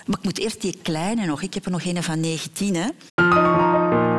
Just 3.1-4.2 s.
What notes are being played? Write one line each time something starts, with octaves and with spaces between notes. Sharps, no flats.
F3 F6
D#4 D#6
C#6
F3 A#5
D#4
A#2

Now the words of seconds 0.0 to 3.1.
Maar ik moet eerst die kleine nog. Ik heb er nog een van 19, hè.